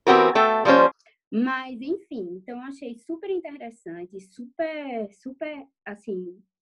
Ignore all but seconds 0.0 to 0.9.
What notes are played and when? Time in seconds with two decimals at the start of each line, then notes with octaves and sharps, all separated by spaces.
0.07 E3 B3 C4 F#4 G4 A#4
0.35 A3 A4 G5
0.65 F3 G3 A#3 C#4 C5